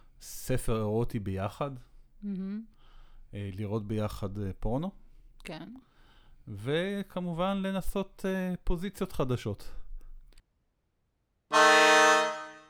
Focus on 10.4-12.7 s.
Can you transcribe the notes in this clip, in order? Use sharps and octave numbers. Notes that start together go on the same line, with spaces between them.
D#3 A3 D#5